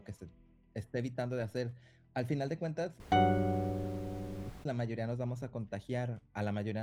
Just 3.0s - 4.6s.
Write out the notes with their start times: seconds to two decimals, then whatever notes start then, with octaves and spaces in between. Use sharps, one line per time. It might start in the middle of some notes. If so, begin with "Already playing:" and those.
3.12 G2 F#3 F#5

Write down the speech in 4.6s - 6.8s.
la mayoría nos vamos a contagiar, a la mayoría